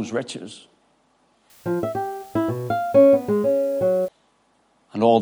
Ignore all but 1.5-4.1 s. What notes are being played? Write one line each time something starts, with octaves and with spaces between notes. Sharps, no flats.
F3
E5
G4
E4
B2
F5
C#4
B3
G#3
C#4
F#3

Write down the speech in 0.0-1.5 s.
those riches